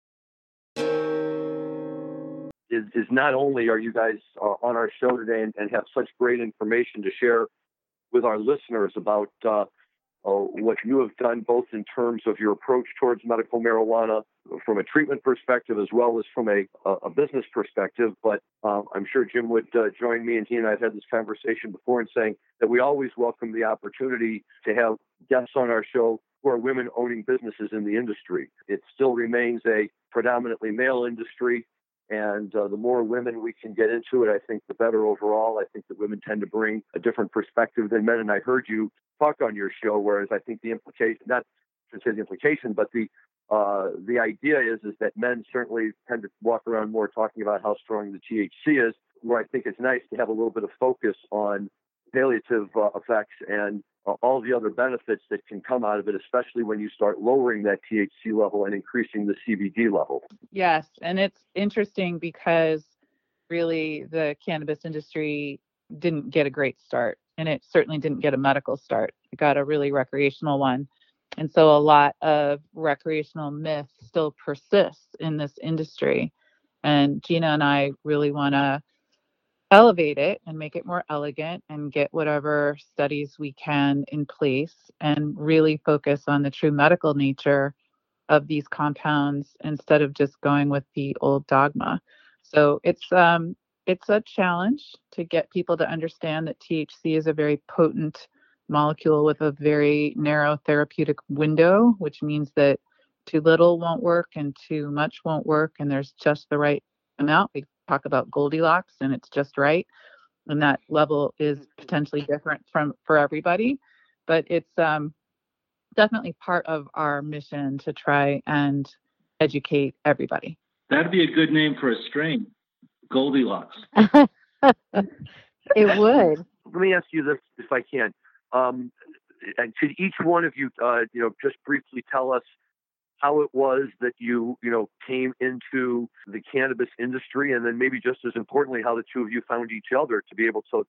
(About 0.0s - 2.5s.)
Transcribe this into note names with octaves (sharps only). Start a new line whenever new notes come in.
C3 D#3 C4 C#4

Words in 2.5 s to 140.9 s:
is, is not only are you guys uh, on our show today and, and, have such great information to share with our listeners about uh, uh, what you have done, both in terms of your approach towards medical marijuana from a treatment perspective as well as from a, a business perspective. But uh, I'm sure Jim would uh, join me, and he and I have had this conversation before in saying that we always welcome the opportunity to have guests on our show who are women owning businesses in the industry. It still remains a predominantly male industry. And uh, the more women we can get into it, I think the better overall. I think that women tend to bring a different perspective than men. And I heard you talk on your show, whereas I think the implication, not to say the implication, but the uh, the idea is is that men certainly tend to walk around more talking about how strong the THC is. Where I think it's nice to have a little bit of focus on palliative uh, effects and uh, all the other benefits that can come out of it, especially when you start lowering that THC level and increasing the CBD level. Yes, and it's interesting because really the cannabis industry didn't get a great start and it certainly didn't get a medical start. It got a really recreational one. And so a lot of recreational myths still persists in this industry. And Gina and I really want to elevate it and make it more elegant and get whatever studies we can in place and really focus on the true medical nature of these compounds instead of just going with the old dogma. So it's um it's a challenge to get people to understand that THC is a very potent molecule with a very narrow therapeutic window, which means that too little won't work and too much won't work, and there's just the right amount. We talk about Goldilocks, and it's just right, and that level is potentially different from for everybody, but it's um, definitely part of our mission to try and educate everybody. That'd be a good name for a strain, Goldilocks. it would. Let me ask you this, if I can. Um, and could each one of you, uh, you know, just briefly tell us how it was that you, you know, came into the cannabis industry, and then maybe just as importantly, how the two of you found each other to be able to,